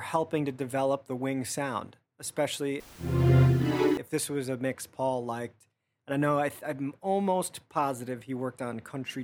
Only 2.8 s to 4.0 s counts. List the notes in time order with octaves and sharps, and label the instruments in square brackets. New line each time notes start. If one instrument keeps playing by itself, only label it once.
[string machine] E2 C3 F4
D4 D#4 F#4 G#4 A4 B5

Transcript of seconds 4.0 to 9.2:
if this was a mix Paul liked. And I know I I'm almost positive he worked on Country